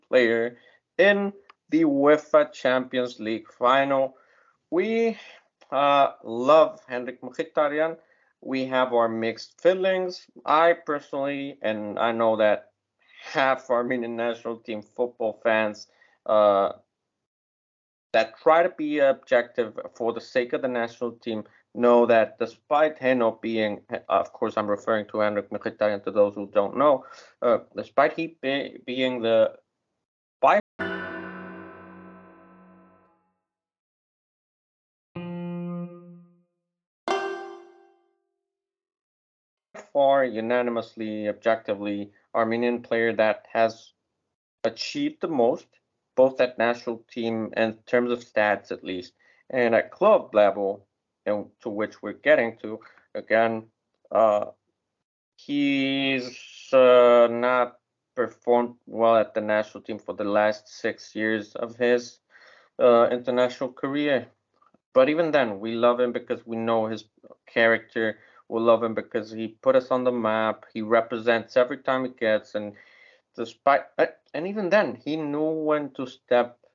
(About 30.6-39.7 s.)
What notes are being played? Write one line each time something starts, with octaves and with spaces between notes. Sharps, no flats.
G1 F#2 E4 G4 F#6 A6
F3
F4 G4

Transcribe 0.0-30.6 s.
player in the UEFA Champions League final. We uh, love Henrikh Mkhitaryan. We have our mixed feelings. I personally, and I know that half Armenian national team football fans uh, that try to be objective for the sake of the national team know that despite Heno being, of course, I'm referring to Henrikh Mkhitaryan to those who don't know, uh, despite he be, being the by